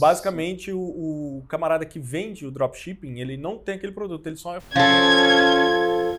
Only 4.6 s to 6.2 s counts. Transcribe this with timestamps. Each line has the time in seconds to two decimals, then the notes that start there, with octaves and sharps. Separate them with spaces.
4.76 F3 C#4 A4 G#6